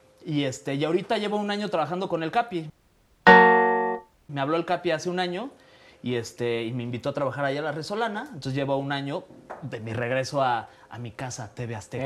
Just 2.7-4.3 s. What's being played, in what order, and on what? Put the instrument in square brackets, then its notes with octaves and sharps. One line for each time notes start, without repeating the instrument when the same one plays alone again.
[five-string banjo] F#3 A#3 [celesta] A5 A#6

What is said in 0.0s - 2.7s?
Y, este, y ahorita llevo un año trabajando con el Capi.